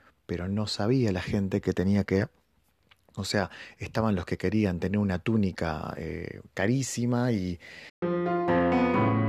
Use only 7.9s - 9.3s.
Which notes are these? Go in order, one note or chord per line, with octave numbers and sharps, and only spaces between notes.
F3
F4
F2 F3
B3
A2 C#3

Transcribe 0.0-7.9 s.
pero no sabía la gente que tenía que o sea, estaban los que querían tener una túnica eh, carísima y,